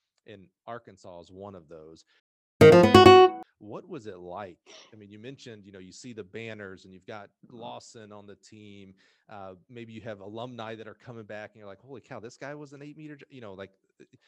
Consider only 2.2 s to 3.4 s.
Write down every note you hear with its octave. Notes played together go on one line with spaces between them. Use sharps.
D#3
F3
B3
F#4
F#4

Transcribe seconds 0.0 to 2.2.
and Arkansas is one of those.